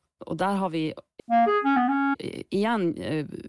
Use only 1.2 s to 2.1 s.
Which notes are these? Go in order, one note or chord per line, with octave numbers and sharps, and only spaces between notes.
A#3
G#4
C#4
B3
C#4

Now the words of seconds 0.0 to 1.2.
og der har vi